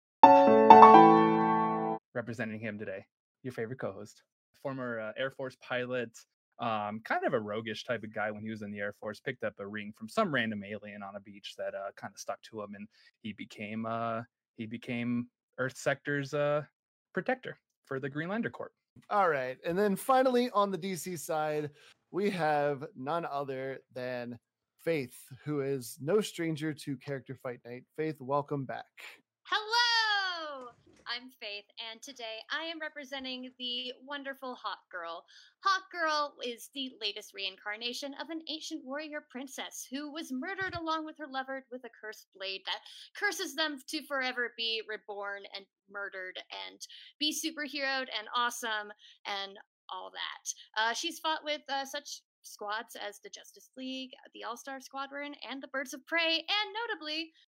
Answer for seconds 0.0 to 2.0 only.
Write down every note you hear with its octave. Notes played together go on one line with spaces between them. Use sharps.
C#4 F#5 A5
A3
A3 F#5 A5
A5 C#6
E3 G5 B5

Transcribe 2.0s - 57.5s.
Representing him today, your favorite co-host, former uh, Air Force pilot, um, kind of a roguish type of guy when he was in the Air Force. Picked up a ring from some random alien on a beach that uh, kind of stuck to him, and he became uh, he became Earth Sector's uh, protector for the Green Lantern Corps. All right. And then finally on the DC side, we have none other than Faith, who is no stranger to character fight night. Faith, welcome back. Hello! I'm Faith, and today I am representing the wonderful Hawk Girl. Hawk Girl is the latest reincarnation of an ancient warrior princess who was murdered along with her lover with a cursed blade that curses them to forever be reborn and murdered and be superheroed and awesome and all that. Uh, she's fought with uh, such squads as the Justice League, the All Star Squadron, and the Birds of Prey, and notably,